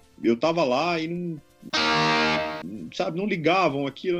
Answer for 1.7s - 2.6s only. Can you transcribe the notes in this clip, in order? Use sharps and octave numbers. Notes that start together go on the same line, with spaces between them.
A#3 D#4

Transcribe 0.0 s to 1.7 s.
eu tava lá e não